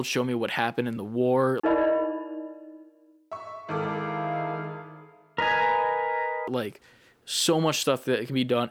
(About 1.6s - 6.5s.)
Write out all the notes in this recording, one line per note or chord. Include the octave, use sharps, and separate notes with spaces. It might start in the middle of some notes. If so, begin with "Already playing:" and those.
D#4 E4 A#4 D5 D#5 B5
E5 C#6
G#1 D#3 E4 G#4 A4 F5 D6
A#4 B4 D#5 G#5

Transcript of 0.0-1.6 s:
Show me what happened in the war.